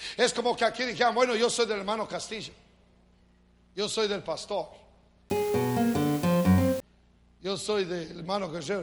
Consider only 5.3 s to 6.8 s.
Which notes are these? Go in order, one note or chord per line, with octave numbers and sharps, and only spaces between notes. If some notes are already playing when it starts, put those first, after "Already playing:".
G#4
B2
A#3
D3
F3
F#2
C4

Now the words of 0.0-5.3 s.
Es como que aquí dijeran, bueno, yo soy del hermano Castillo. Yo soy del pastor.